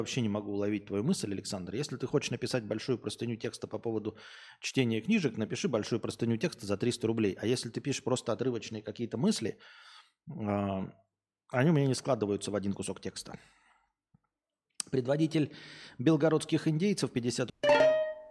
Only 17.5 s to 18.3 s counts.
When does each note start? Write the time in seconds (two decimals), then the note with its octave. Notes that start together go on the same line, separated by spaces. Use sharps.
17.63 D5
17.69 A5
17.74 A#4
17.80 D#5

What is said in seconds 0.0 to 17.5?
вообще не могу уловить твою мысль, Александр. Если ты хочешь написать большую простыню текста по поводу чтения книжек, напиши большую простыню текста за 300 рублей. А если ты пишешь просто отрывочные какие-то мысли, а, они у меня не складываются в один кусок текста. Предводитель белгородских индейцев 50